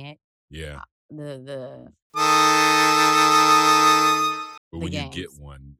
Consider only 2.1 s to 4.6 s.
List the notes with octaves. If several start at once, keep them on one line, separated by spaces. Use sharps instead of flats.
D#3 A4 D#6